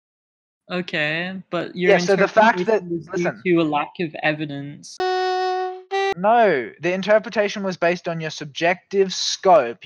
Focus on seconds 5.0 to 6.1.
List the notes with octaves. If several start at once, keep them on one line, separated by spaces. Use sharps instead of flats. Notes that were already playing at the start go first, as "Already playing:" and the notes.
Already playing: F#4
G4